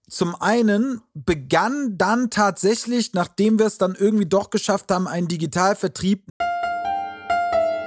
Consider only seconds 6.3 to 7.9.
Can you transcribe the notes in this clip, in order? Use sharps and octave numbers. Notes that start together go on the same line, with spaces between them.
F5
F5
G5
F5
E5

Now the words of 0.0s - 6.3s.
zum einen begann dann tatsächlich, nachdem wir es dann irgendwie doch geschafft haben, einen Digitalvertrieb